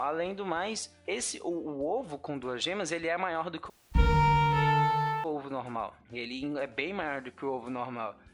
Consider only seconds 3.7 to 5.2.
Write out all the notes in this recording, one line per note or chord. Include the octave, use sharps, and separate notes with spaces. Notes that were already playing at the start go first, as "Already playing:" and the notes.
D3 A#4
A4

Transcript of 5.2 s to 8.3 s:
o ovo normal. Ele é bem maior do que o ovo normal.